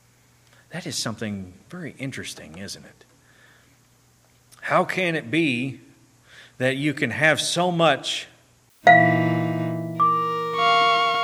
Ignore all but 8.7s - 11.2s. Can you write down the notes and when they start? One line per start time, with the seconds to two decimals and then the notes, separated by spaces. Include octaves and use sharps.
8.87 A#2 E3 D#4 E5 F5 B6
10.00 A#4 D6
10.56 F5 C#6